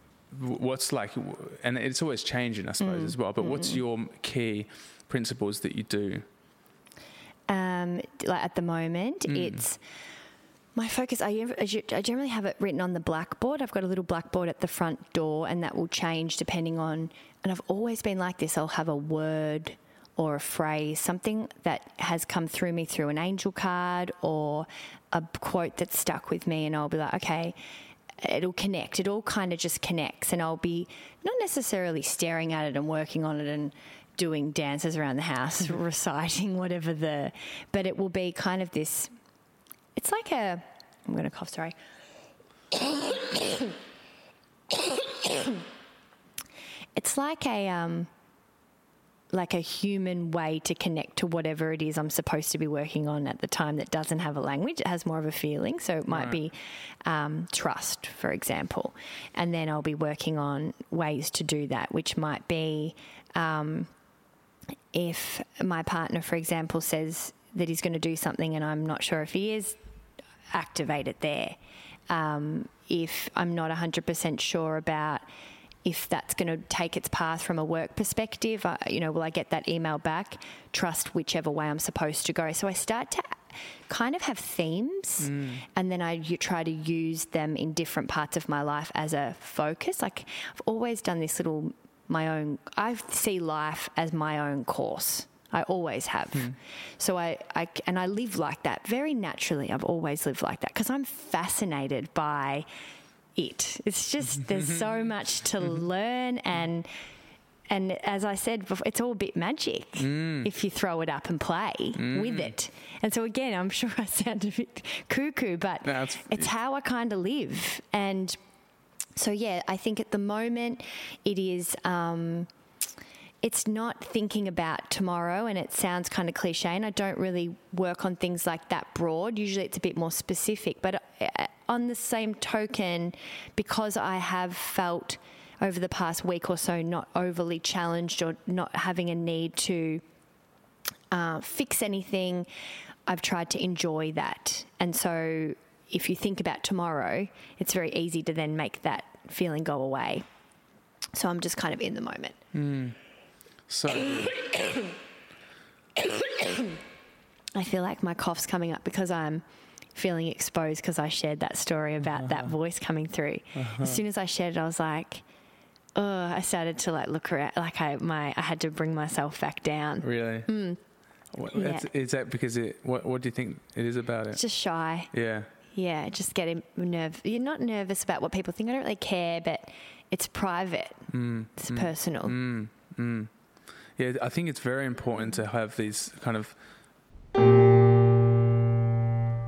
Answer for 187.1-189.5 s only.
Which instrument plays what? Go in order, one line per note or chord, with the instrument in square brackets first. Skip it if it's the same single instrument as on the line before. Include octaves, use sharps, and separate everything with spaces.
[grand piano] A#2 G4